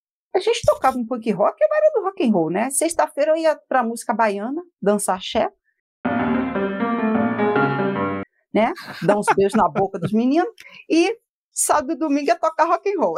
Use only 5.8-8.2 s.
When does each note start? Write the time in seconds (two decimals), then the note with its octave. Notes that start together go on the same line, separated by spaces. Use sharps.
6.05 A#1
6.19 D#2
6.34 C4
6.55 G3
6.80 A#3
6.98 A3
7.14 A#1
7.39 G#3
7.55 C#3
7.79 G3
7.95 G2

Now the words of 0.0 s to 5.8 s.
a gente tocava um punk rock, mas era do rock and roll, né? Sexta-feira eu ia pra música baiana, dançar axé,